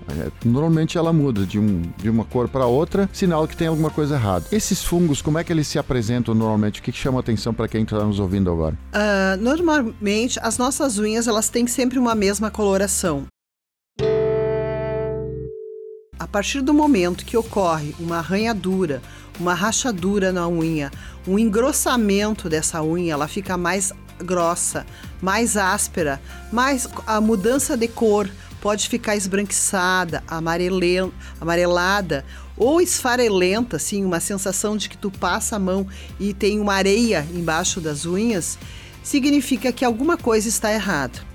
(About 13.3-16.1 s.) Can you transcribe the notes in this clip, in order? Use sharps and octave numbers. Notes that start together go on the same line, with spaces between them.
C2 D#3 A3 G4 A4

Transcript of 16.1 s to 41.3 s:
A partir do momento que ocorre uma arranha arranhadura, uma rachadura na unha, um engrossamento dessa unha, ela fica mais grossa, mais áspera, mais a mudança de cor pode ficar esbranquiçada, amarelada ou esfarelenta, assim, uma sensação de que tu passa a mão e tem uma areia embaixo das unhas, significa que alguma coisa está errada.